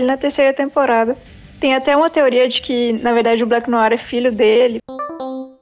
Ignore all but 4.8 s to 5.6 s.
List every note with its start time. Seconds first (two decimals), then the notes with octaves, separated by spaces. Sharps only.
4.89 C4
4.99 D5
5.09 E4
5.20 C4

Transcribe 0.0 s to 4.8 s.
na terceira temporada. Tem até uma teoria de que, na verdade, o Black Noir é filho dele,